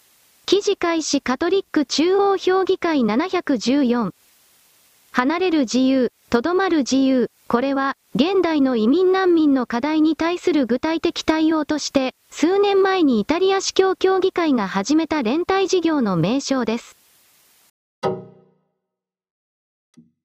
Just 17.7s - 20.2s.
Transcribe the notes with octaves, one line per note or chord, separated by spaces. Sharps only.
B1 G2 D#3 B4 A#5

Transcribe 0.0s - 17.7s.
記事開始カトリック中央評議会714。離れる自由、とどまる自由。これは、現代の移民難民の課題に対する具体的対応として、数年前にイタリア司教協議会が始めた連帯事業の名称です。